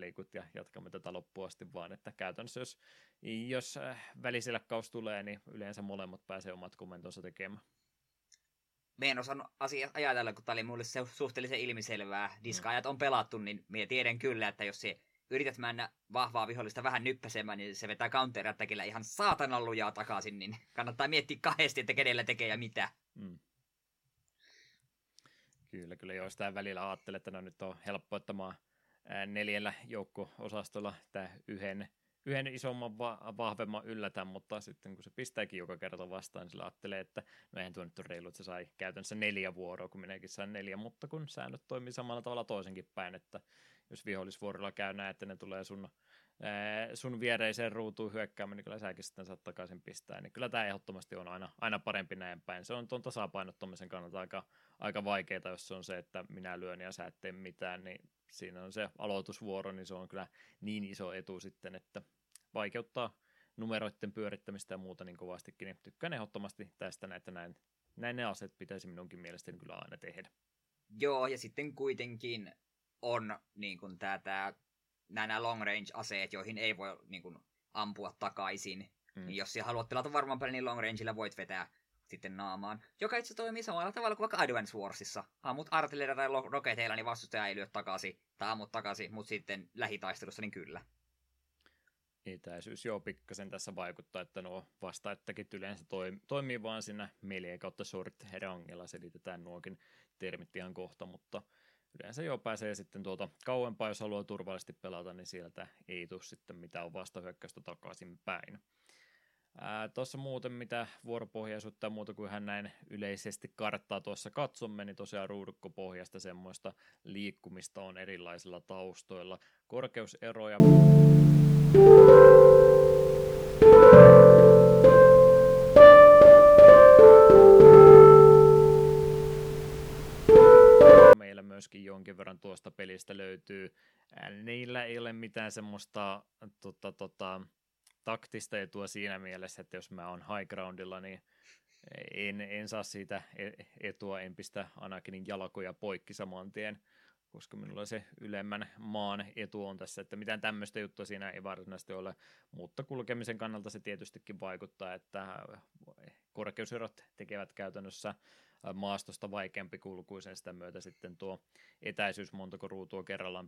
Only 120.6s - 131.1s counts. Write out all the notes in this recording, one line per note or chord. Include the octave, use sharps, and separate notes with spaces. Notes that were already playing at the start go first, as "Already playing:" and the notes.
Already playing: D3 F3 A3
G4
A4
B4
C5
A4
B4
C5
C3 F3 A3 D5
A4
C5
D5
D5
D5
C5
A4
G4
D3 A3 A4
G4
A4
A4
B4
D5
C5
B4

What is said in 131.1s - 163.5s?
meillä myöskin jonkin verran tuosta pelistä löytyy. Niillä ei ole mitään semmoista tota, tota, taktista etua siinä mielessä, että jos mä oon high groundilla, niin en, en saa siitä e-, etua, en pistä Anakinin jalkoja poikki saman tien koska minulla se ylemmän maan etu on tässä, että mitään tämmöistä juttua siinä ei varsinaisesti ole, mutta kulkemisen kannalta se tietystikin vaikuttaa, että korkeuserot tekevät käytännössä maastosta vaikeampi kulkuisen. Sitä myötä sitten tuo etäisyys, montako ruutua kerrallaan